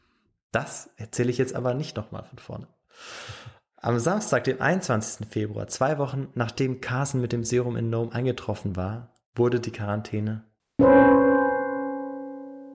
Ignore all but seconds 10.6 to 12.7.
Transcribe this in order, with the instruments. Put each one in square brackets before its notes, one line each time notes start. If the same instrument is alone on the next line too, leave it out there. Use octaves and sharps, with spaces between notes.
[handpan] C#4 B4 C5